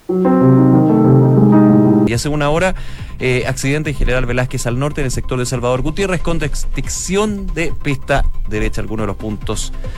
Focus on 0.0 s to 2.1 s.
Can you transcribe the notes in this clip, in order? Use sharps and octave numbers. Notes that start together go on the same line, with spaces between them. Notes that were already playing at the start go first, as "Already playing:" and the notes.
F#3
C4
C3
D#4
D#3
A3
C3
D#4
G#3
D#4
A2
A2